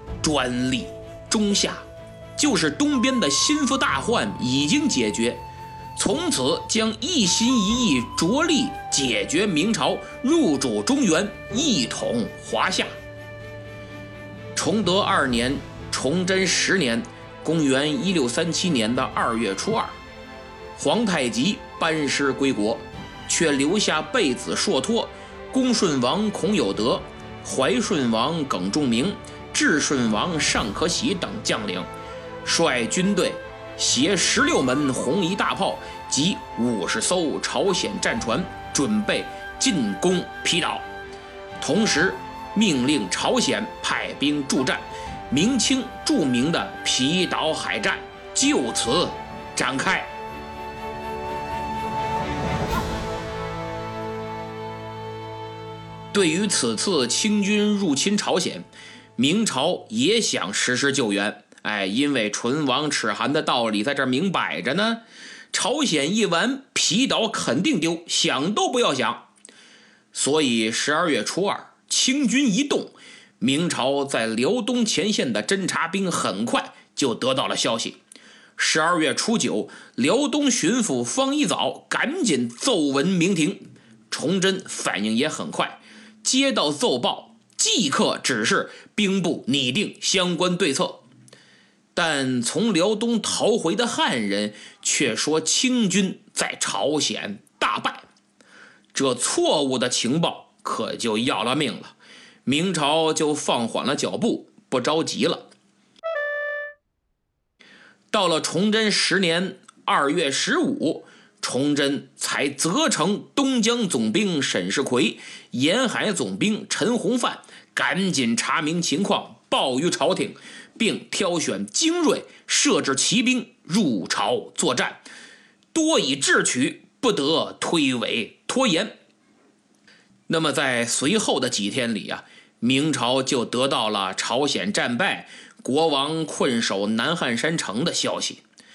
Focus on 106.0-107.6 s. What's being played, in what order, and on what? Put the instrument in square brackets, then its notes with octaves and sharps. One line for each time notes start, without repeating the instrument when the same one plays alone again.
[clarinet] E5
D5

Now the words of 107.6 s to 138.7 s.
到了崇祯十年二月十五，崇祯才责成东江总兵沈世奎、沿海总兵陈洪范。赶紧查明情况，报于朝廷，并挑选精锐，设置骑兵入朝作战，多以智取，不得推诿拖延。那么，在随后的几天里啊，明朝就得到了朝鲜战败、国王困守南汉山城的消息。